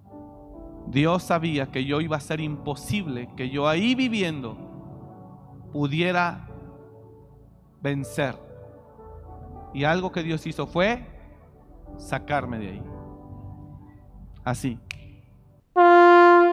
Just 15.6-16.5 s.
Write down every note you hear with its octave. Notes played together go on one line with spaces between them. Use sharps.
F4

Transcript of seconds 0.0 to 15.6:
Dios sabía que yo iba a ser imposible que yo ahí viviendo pudiera vencer. Y algo que Dios hizo fue sacarme de ahí. Así.